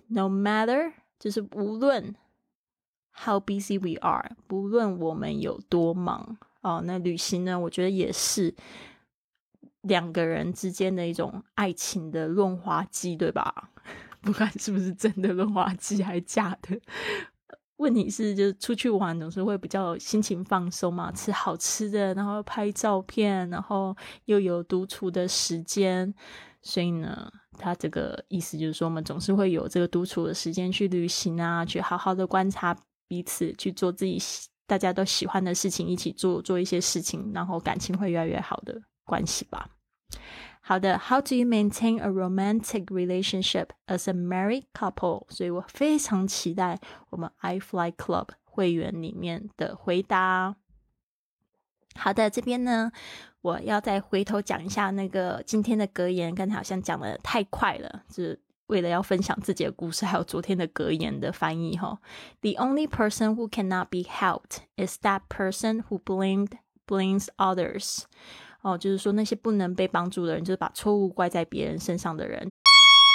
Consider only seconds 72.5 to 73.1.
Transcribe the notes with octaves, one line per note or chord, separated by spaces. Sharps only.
C#6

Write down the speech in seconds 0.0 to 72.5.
No matter，就是无论 how busy we are，不论我们有多忙。哦，那旅行呢？我觉得也是两个人之间的一种爱情的润滑剂，对吧？不管是不是真的润滑剂，还是假的。问题是，就是出去玩总是会比较心情放松嘛，吃好吃的，然后拍照片，然后又有独处的时间。所以呢，他这个意思就是说，我们总是会有这个独处的时间去旅行啊，去好好的观察彼此，去做自己。大家都喜欢的事情一起做，做一些事情，然后感情会越来越好的关系吧。好的，How do you maintain a romantic relationship as a married couple？所以我非常期待我们 iFly Club 会员里面的回答。好的，这边呢，我要再回头讲一下那个今天的格言，刚才好像讲的太快了，就是。为了要分享自己的故事，还有昨天的格言的翻译哈。The only person who cannot be helped is that person who blamed blames others。哦，就是说那些不能被帮助的人，就是把错误怪在别人身上的人。